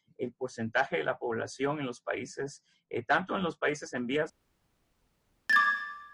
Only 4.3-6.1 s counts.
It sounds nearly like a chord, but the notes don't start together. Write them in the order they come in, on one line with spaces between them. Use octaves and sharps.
A6 G#6 D6